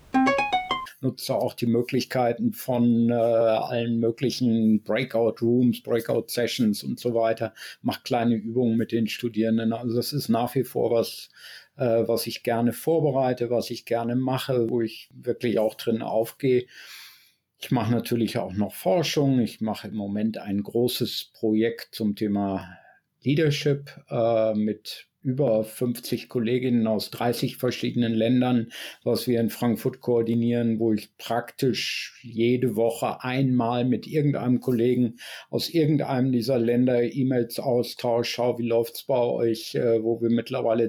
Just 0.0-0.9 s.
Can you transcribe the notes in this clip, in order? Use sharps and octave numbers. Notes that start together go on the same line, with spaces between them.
C4
C#5
G#5
F#5
C6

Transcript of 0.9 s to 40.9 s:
nutze auch die Möglichkeiten von äh, allen möglichen Breakout-Rooms, Breakout-Sessions und so weiter, mache kleine Übungen mit den Studierenden. Also das ist nach wie vor was, äh, was ich gerne vorbereite, was ich gerne mache, wo ich wirklich auch drin aufgehe. Ich mache natürlich auch noch Forschung. Ich mache im Moment ein großes Projekt zum Thema Leadership äh, mit über 50 Kolleginnen aus 30 verschiedenen Ländern, was wir in Frankfurt koordinieren, wo ich praktisch jede Woche einmal mit irgendeinem Kollegen aus irgendeinem dieser Länder E-Mails austausche, schau, wie läuft's bei euch, äh, wo wir mittlerweile